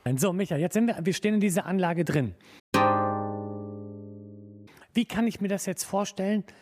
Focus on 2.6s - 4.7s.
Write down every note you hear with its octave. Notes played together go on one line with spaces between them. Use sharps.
G#2 D4 G4 C5 D#5 A#5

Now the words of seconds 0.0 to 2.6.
So, Micha, jetzt sind wir, wir stehen in dieser Anlage drin.